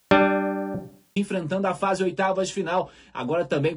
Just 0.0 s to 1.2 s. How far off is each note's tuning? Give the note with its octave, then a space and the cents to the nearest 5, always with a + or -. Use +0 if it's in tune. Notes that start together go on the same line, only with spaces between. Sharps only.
G3 -10 D4 +15